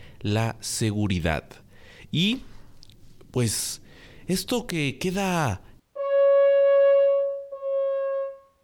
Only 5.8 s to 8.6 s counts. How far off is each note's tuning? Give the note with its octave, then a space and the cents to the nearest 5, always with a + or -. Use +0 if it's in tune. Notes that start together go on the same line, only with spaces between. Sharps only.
C#5 +5
C#5 -25